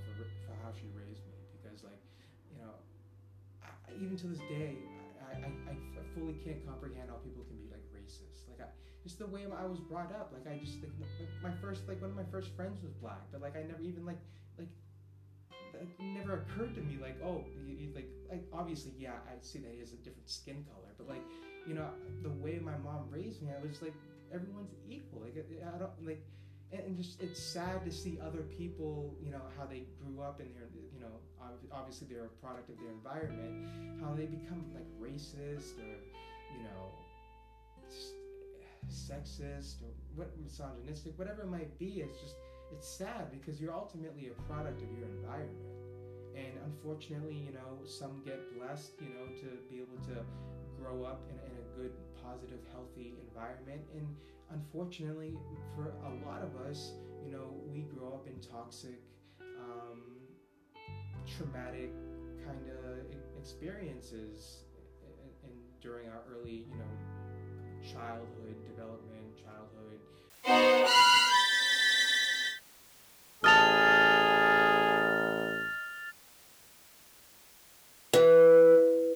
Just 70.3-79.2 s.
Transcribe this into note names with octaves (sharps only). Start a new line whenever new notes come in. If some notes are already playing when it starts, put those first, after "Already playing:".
B3 D#4 F#4 C5 F#5
B5 F6 F#6 C7
G6 A6 B6
A1 G#4 D#5 A5 F6 A6 F7
E3